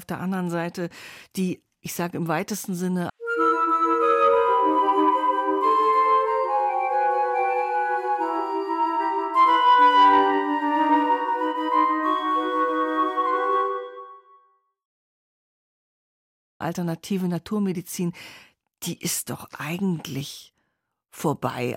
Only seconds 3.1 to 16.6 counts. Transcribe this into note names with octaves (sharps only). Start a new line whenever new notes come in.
A#4
F6
E4 E6
E4
E4 E6
A#4
C#5 D#6
A#4
C5 B5
G4
D#4
G4
D#4
C5
G4
D#4
A4 C6
A4
C5 C6
C5
C5 A#5
F#4 G#5
C5
F#4 G5
B4 G#5
F#4
G#5
B4
G5
F#4
A5
B4 G#5
B4
F#4
F#4
E4 A#5
G4
E4
E4
E4
G4
E4
E4 C6
B4 B5
B4
D4 B5
G4
D4 A#5
D4
D4
D4
D#4
B4
F#4
B4
D#4 B5
D#4 B5
D#4 C6
D#4
F#4 C#6
D#4
B4
D#4
D#4
F#4
F#4
B4
C6
G4 C#6
G4